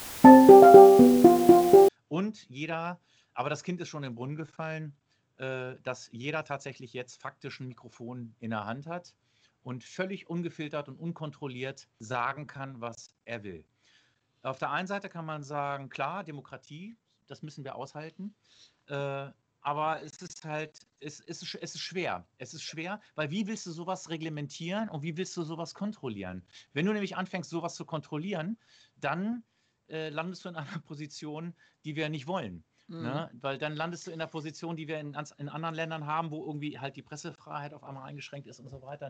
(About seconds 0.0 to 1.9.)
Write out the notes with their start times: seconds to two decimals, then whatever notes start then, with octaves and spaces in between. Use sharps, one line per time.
0.24 C4 A5
0.49 G4
0.62 F5
0.74 G4
0.99 B3
1.24 F4
1.49 F4
1.73 G4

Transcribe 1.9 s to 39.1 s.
und jeder, aber das Kind ist schon im Brunnen gefallen, äh, dass jeder tatsächlich jetzt faktisch ein Mikrofon in der Hand hat und völlig ungefiltert und unkontrolliert sagen kann, was er will. Auf der einen Seite kann man sagen, klar, Demokratie, das müssen wir aushalten. Äh, aber es ist halt, es, es, ist, es ist schwer. Es ist schwer, weil wie willst du sowas reglementieren und wie willst du sowas kontrollieren? Wenn du nämlich anfängst, sowas zu kontrollieren, dann äh, landest du in einer Position, die wir nicht wollen. Mhm. Ne? Weil dann landest du in einer Position, die wir in, in, anderen Ländern haben, wo irgendwie halt die Pressefreiheit auf einmal eingeschränkt ist und so weiter.